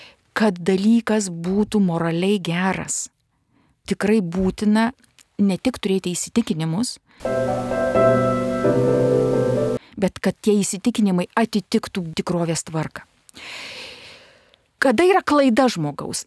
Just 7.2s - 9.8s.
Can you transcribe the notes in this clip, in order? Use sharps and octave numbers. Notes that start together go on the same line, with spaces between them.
B2 G3 C5 E5
D5 F#5
C5 E5
B2 G3 C5 E5
C3 E3 G3 B4 D5
A4 C5
G4 B4
B2 G3 A4 C5
B4 D5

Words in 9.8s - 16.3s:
bet kad tie įsitikinimai atitiktų tikrovės tvarką. Kada yra klaida žmogaus?